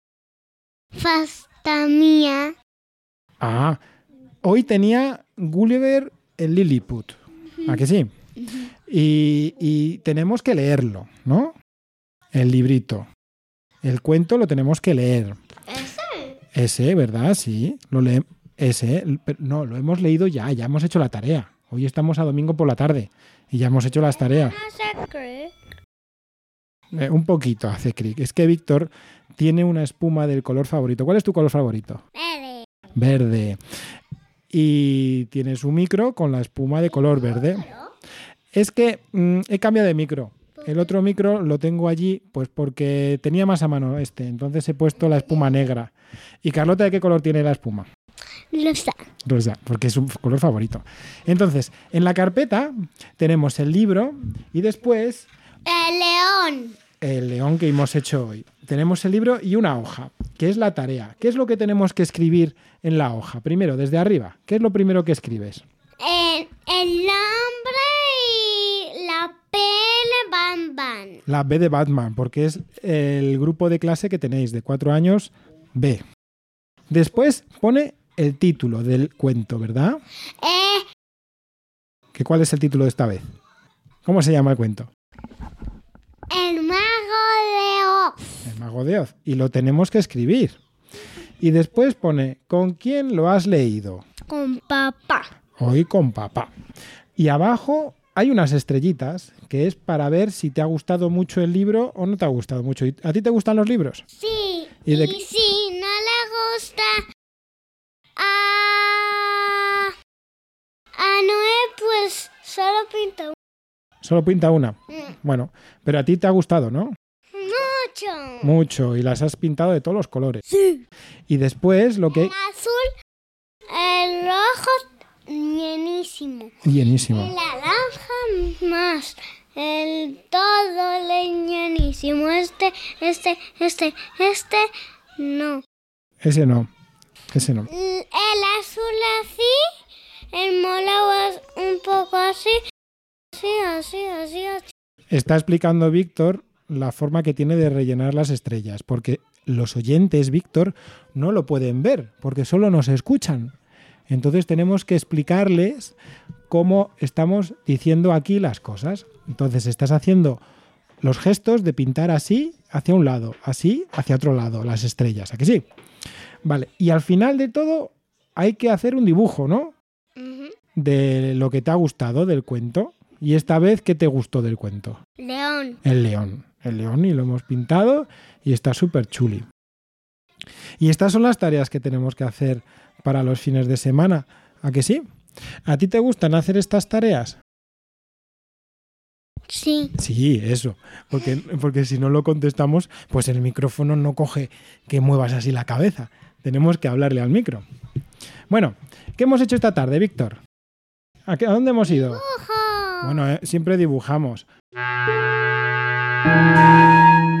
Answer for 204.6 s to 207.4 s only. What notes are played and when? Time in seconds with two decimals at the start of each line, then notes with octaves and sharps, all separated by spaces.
204.74 B2
205.07 A4
206.25 E3 D#4 G#5
206.56 E3 A#5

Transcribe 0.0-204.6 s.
Fasta mía. Ah, hoy tenía Gulliver el Lilliput. ¿A que sí? Y, y tenemos que leerlo, ¿no? El librito. El cuento lo tenemos que leer. ¿Ese? Ese, ¿verdad? Sí, lo le ese, pero no, lo hemos leído ya, ya hemos hecho la tarea. Hoy estamos a domingo por la tarde y ya hemos hecho las tareas. Eh, un poquito hace clic. Es que Víctor tiene una espuma del color favorito. ¿Cuál es tu color favorito? Verde. Verde. Y tiene su micro con la espuma de color verde. Es que mm, he cambiado de micro. El otro micro lo tengo allí, pues porque tenía más a mano este. Entonces he puesto la espuma negra. ¿Y Carlota de qué color tiene la espuma? Rosa. Rosa, porque es su color favorito. Entonces, en la carpeta tenemos el libro y después El león. el león que hemos hecho hoy. Tenemos el libro y una hoja, que es la tarea. ¿Qué es lo que tenemos que escribir en la hoja? Primero, desde arriba. ¿Qué es lo primero que escribes? El, el nombre y la P de Bam. La B de Batman, porque es el grupo de clase que tenéis de cuatro años B. Después pone el título del cuento, ¿verdad? Eh, ¿Que ¿Cuál es el título de esta vez? ¿Cómo se llama el cuento? el mago de Oz. El mago de Oz. Y lo tenemos que escribir. Y después pone, ¿con quién lo has leído? Con papá. Hoy con papá. Y abajo hay unas estrellitas que es para ver si te ha gustado mucho el libro o no te ha gustado mucho. ¿Y ¿A ti te gustan los libros? Sí. ¿Y Y, de- si no le gusta a, a Noé, pues solo pinta Solo pinta una. un- Bueno, pero a ti te ha gustado, ¿no? mucho. Mucho. Y las has pintado de todos los colores. Sí. Y después lo que... El azul, el rojo, llenísimo. Llenísimo. El naranja más. El todo leñanísimo. Este, este, este, este, no. Ese no. Ese no. L- El azul así, el morado es un poco así, así, así, así, así. Está explicando Víctor la forma que tiene de rellenar las estrellas, porque los oyentes, Víctor, no lo pueden ver, porque solo nos escuchan. Entonces tenemos que explicarles cómo estamos diciendo aquí las cosas. Entonces estás haciendo los gestos de pintar así hacia un lado, así hacia otro lado, las estrellas, ¿a que sí? Vale, y al final de todo hay que hacer un dibujo, ¿no? De lo que te ha gustado del cuento. Y esta vez, ¿qué te gustó del cuento? León. El león. El león y lo hemos pintado y está súper chuli. Y estas son las tareas que tenemos que hacer para los fines de semana. ¿A que sí? ¿A ti te gustan hacer estas tareas? Sí. Sí, eso. Porque, porque si no lo contestamos, pues el micrófono no coge que muevas así la cabeza. Tenemos que hablarle al micro. Bueno, ¿qué hemos hecho esta tarde, Víctor? ¿A, qué- a dónde hemos ido? Ojo. Bueno, eh, siempre dibujamos.